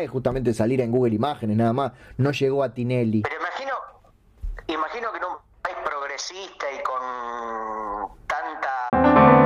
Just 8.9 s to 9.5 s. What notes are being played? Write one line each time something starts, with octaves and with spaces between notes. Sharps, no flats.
E2 C4
D4
D3 A3 C4
B3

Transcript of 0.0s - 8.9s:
es justamente salir en Google Imágenes, nada más. No llegó a Tinelli. Pero imagino, imagino que en un país progresista y con tanta